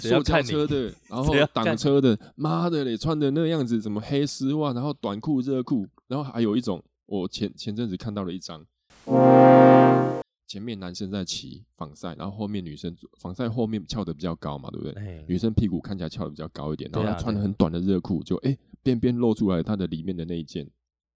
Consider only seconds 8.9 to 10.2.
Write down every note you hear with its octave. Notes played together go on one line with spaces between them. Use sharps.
C3 D#3 F3 A#3 C4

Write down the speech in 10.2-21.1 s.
前面男生在骑防晒，然后后面女生防晒后面翘的比较高嘛，对不对？女生屁股看起来翘的比较高一点，然后她穿的很短的热裤，就哎边边露出来她的里面的那一件，